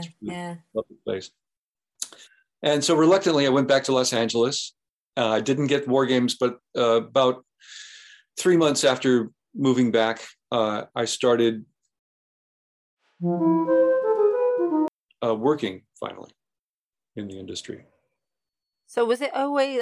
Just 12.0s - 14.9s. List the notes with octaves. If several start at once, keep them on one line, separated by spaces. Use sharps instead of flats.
F3
E4
C5
C5
A4
G#4
B4
F4
D#4